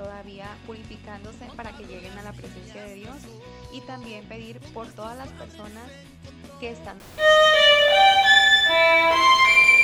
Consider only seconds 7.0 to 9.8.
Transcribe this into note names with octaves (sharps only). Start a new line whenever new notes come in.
D#5
D5
G5
A6
E4
C6
D7